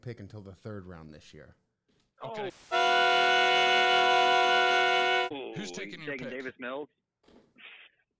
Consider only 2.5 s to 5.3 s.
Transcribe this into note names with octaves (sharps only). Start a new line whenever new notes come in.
F#4 B4 F5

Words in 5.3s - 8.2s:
Oh, Who's taking you your taking pick? Davis Mills?